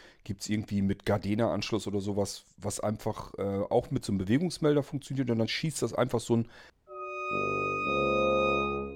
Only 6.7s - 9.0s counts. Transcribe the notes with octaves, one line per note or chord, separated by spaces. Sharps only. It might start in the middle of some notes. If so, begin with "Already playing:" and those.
F#4 D5 D#6
G1
C#2 A#3 C5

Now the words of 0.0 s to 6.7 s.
Gibt es irgendwie mit Gardena-Anschluss oder sowas, was einfach äh, auch mit so einem Bewegungsmelder funktioniert und dann schießt das einfach so ein